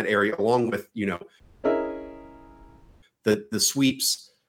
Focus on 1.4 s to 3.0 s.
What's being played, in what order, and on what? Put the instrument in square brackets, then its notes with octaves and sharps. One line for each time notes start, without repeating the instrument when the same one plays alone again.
[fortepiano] C#4 E4 G#4 A#4 D#5 E5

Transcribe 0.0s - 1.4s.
that area, along with you know